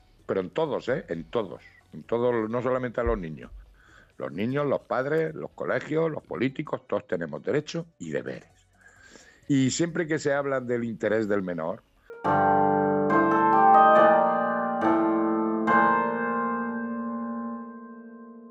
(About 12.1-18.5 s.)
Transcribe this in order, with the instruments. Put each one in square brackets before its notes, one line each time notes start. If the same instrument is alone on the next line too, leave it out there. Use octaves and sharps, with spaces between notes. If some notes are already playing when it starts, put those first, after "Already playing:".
Already playing: [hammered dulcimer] A#4
G2 D3 F3
A2 F3 C5
A4
G4
D#5
A#2 F3 D5
A2 F3
A#2 F3 C5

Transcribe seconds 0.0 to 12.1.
Pero en todos, ¿eh? En todos. En todos, no solamente a los niños. Los niños, los padres, los colegios, los políticos, todos tenemos derechos y deberes. Y siempre que se habla del interés del menor,